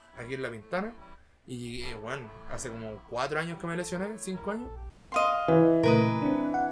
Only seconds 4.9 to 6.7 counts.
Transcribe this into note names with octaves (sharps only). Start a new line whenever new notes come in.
D#5 F5 C6
E3
A#2 C#3 A3 A#4 B4 D#5
C4 D4
F#5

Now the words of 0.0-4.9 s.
aquí en la ventana. Y llegué, bueno, hace como cuatro años que me lesioné, cinco años.